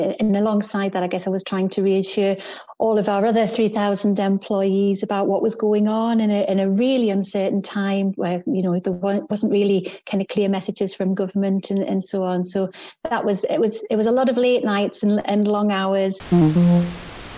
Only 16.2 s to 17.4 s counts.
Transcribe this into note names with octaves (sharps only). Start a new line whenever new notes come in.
F3
D#3
F3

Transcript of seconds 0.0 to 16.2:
And alongside that, I guess I was trying to reassure all of our other 3,000 employees about what was going on in a, in a really uncertain time where, you know, there wasn't really kind of clear messages from government and, and so on. So that was, it was, it was a lot of late nights and, and long hours